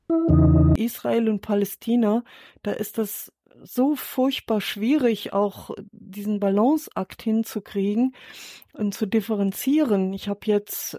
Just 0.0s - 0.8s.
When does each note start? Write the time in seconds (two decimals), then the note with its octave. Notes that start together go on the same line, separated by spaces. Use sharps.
0.10 E4
0.29 E2 C#3 E3 D#4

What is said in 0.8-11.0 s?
Israel und Palästina da ist das so furchtbar schwierig, auch diesen Balanceakt hinzukriegen und zu differenzieren. Ich habe jetzt